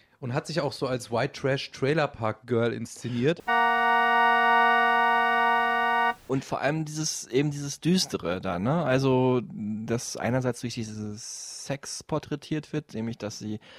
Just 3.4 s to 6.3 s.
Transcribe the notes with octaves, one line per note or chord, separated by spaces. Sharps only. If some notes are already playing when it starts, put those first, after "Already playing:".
A#3 F#5 A#5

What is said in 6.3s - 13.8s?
Und vor allem dieses, eben dieses Düstere da, ne? Also, dass einerseits durch dieses Sex porträtiert wird, nämlich, dass sie